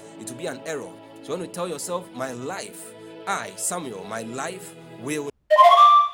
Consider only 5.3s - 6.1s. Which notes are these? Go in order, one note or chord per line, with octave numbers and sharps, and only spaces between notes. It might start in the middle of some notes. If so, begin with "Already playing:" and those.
D#5
C6
F5
C#6
D6